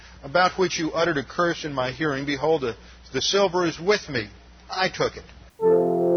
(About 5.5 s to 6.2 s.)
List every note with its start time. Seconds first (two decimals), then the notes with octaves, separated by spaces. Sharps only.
5.61 F2 C3 F3 A4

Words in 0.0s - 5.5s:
about which you uttered a curse in my hearing, behold, the silver is with me. I took it.